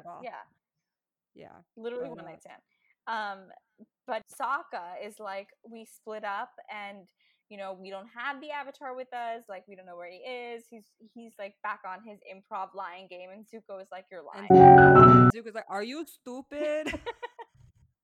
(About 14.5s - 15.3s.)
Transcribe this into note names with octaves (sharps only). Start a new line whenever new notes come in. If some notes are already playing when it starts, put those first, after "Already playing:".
Already playing: C#3 F#3 F#5
G5
F#6
B2 F#3 E6